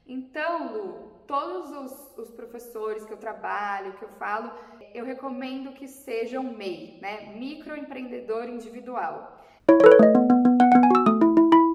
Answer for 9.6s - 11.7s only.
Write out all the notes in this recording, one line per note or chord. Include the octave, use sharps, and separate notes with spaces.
E4 C#5
C#5
A4 B4
C#5
A3 D#5
B3
B3
B3
B3 F#5
B3 F#5
G#5
F#4 E6
A3 D#6
E4
E4
E4 B5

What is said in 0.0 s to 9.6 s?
Então, Lu, todos os, os professores que eu trabalho, que eu falo, eu recomendo que sejam MEI, né? Microempreendedor individual.